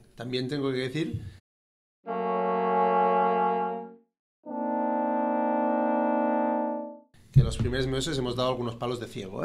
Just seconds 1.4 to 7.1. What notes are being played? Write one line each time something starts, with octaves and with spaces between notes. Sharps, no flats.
F#3 A3 A#3 C#4 G#5
A#3 C4 D4 D#4